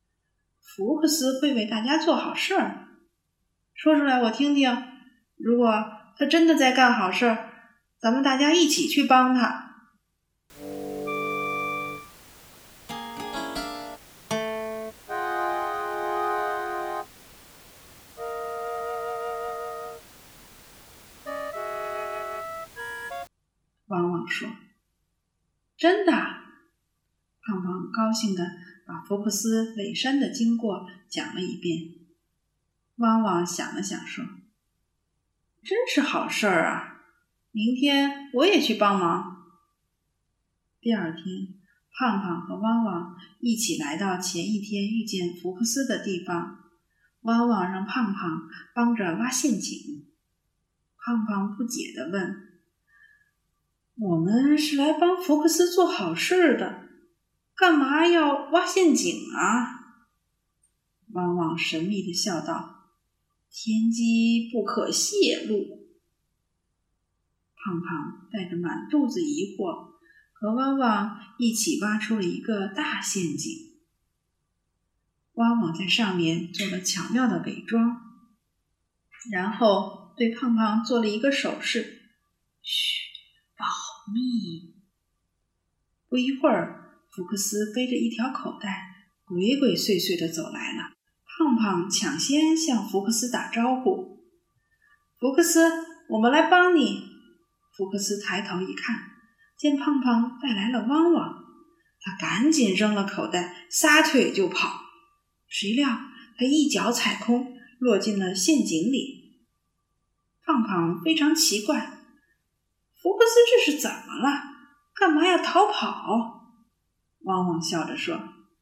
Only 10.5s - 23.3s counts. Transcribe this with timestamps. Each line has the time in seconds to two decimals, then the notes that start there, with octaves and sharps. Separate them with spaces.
10.53 G2 D3
11.08 D6
12.89 A#3 G#4
13.16 D4 G#4
13.33 C#4 E4
13.56 D4 E5 F5 A5
14.31 A3
15.09 F4 G#4 D#5 F#5 G5
18.18 A#4 D#5 F5
21.26 C#4 D5 D#5
21.53 F#4 G#4 D#5 E5
22.75 A#4 B5 G#6
23.11 C#5 F5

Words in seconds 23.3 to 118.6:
汪汪说：“真的。”胖胖高兴的把福克斯垒山的经过讲了一遍。汪汪想了想说：“真是好事儿啊！明天我也去帮忙。”第二天，胖胖和汪汪一起来到前一天遇见福克斯的地方。汪汪让胖胖帮着挖陷阱。胖胖不解地问：“我们是来帮福克斯做好事的，干嘛要挖陷阱啊？”汪汪神秘地笑道：“天机不可泄露。”胖胖带着满肚子疑惑。和汪汪一起挖出了一个大陷阱。汪汪在上面做了巧妙的伪装，然后对胖胖做了一个手势：“嘘，保密。”不一会儿，福克斯背着一条口袋，鬼鬼祟祟的走来了。胖胖抢先向福克斯打招呼：“福克斯，我们来帮你。”福克斯抬头一看。见胖胖带来了汪汪，他赶紧扔了口袋，撒腿就跑。谁料他一脚踩空，落进了陷阱里。胖胖非常奇怪：“福克斯这是怎么了？干嘛要逃跑？”汪汪笑着说